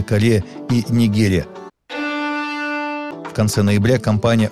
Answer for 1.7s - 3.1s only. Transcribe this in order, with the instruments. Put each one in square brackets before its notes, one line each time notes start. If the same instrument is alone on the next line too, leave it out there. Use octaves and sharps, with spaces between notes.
[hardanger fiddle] D4